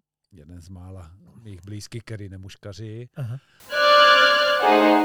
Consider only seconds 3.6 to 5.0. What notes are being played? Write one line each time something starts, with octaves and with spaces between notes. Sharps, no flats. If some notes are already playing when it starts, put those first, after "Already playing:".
C5 D5 F6 F#6 G#6
A3 D#4 G#4 C5 F#5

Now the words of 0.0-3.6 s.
jeden z mála mých blízkých, který nemuškaří, Aha.